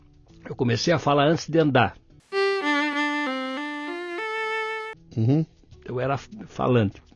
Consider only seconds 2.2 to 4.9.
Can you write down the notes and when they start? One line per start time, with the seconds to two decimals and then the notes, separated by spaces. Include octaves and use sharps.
2.34 G4
2.64 D4
2.95 D4
3.26 C4
3.57 D4
3.88 F4
4.18 A4